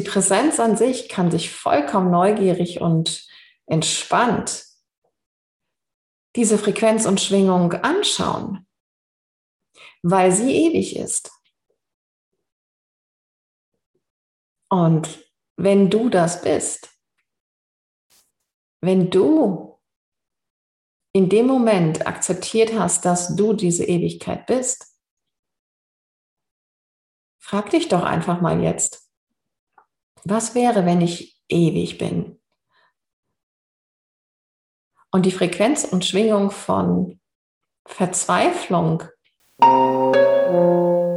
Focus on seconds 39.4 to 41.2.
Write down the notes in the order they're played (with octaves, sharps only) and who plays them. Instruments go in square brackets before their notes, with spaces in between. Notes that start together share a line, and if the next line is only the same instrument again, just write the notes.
[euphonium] C3 [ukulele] A#5
[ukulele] C#5
[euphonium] F3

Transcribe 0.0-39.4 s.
die Präsenz an sich kann sich vollkommen neugierig und entspannt diese Frequenz und Schwingung anschauen, weil sie ewig ist. Und wenn du das bist, wenn du in dem Moment akzeptiert hast, dass du diese Ewigkeit bist, frag dich doch einfach mal jetzt, was wäre, wenn ich ewig bin? Und die Frequenz und Schwingung von Verzweiflung